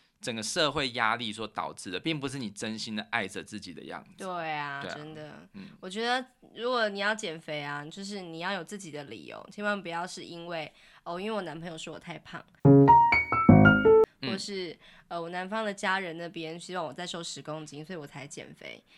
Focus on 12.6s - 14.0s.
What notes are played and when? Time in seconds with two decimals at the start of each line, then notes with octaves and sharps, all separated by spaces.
12.65 C#3
12.88 A#5
13.12 C#7
13.32 E6
13.49 G#1
13.65 F6
13.85 A4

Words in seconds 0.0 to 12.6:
整个社会压力所导致的，并不是你真心的爱着自己的样子。对啊，对啊，真的，嗯，我觉得如果你要减肥啊，就是你要有自己的理由，千万不要是因为哦，因为我男朋友说我太胖，